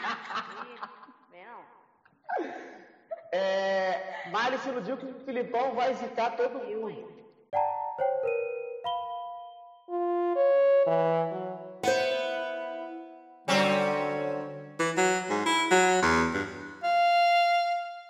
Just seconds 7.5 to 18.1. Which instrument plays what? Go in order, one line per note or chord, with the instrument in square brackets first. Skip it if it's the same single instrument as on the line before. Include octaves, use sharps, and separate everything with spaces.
[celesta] D5 F#5 G5 A5 A#5
C5 C#5 G5
A#4 B4 D#7
F5 B5 G7
[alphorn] F4
C#5
E3
F#3
[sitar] B3 [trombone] E4 [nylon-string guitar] C5 F#5
[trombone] D3 [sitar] F#3 C4 C#4 [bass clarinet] G3
[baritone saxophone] E3
F#3
G#2
E4
F#3
E2
G2
[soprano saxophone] F5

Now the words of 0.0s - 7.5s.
Vem não. é, Mari se iludiu que o Filipão vai zicar todo mundo.